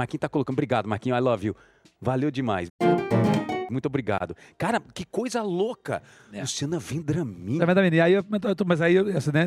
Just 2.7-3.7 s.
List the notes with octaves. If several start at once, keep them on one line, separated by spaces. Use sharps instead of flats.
D#2 D3 F3 A#3 F4 F5
G4
A#2 F#3 G3 A#3 E4
C3 D#3 G3 G#3
D#4
F#4 F#5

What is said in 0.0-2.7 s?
Marquinho tá colocando. Obrigado, Marquinho. I love you. Valeu demais.